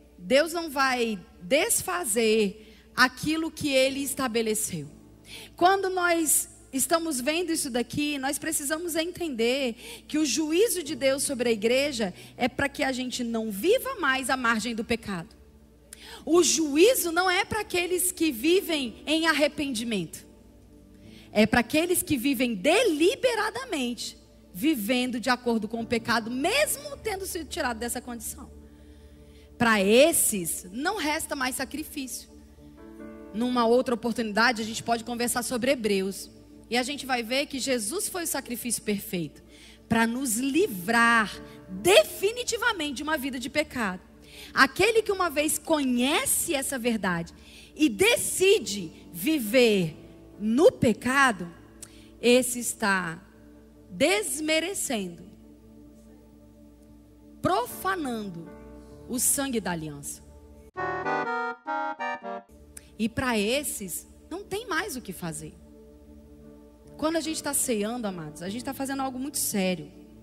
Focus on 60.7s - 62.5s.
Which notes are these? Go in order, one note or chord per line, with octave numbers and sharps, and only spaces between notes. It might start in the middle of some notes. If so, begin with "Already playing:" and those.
D#2 A#2 F#4
D#3 B3 D4 G4 B4
B3 A#4
C#4 D#4
B3 D5 G5 A#5
G3 A#3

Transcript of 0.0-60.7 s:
Deus não vai desfazer aquilo que Ele estabeleceu. Quando nós estamos vendo isso daqui, nós precisamos entender que o juízo de Deus sobre a igreja é para que a gente não viva mais à margem do pecado. O juízo não é para aqueles que vivem em arrependimento. É para aqueles que vivem deliberadamente, vivendo de acordo com o pecado, mesmo tendo sido tirado dessa condição. Para esses, não resta mais sacrifício. Numa outra oportunidade, a gente pode conversar sobre Hebreus. E a gente vai ver que Jesus foi o sacrifício perfeito para nos livrar definitivamente de uma vida de pecado. Aquele que uma vez conhece essa verdade e decide viver no pecado, esse está desmerecendo, profanando o sangue da aliança.